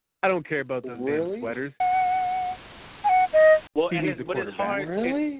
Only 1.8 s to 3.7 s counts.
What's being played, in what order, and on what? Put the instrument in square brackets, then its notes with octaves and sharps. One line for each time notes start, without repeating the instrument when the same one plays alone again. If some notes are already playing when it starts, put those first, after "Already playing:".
Already playing: [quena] F#5
G#5
F#5
D#5